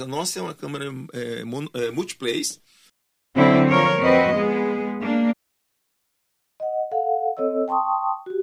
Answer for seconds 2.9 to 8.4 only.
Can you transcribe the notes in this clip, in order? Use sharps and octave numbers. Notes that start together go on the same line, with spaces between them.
D3 F#3 C4 E4
F3 A#4 C#5
F2 C4 F#4 B4 D#5
G#3 B3 G#4
A#3 D4
D#5 F#5
A4 F5 F#5
C4 A4 C#5 D#5 E6
G5 A5 C6 C#6 D#6
F#4 G4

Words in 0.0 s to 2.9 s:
A nossa é uma câmera é, é, Multiplace.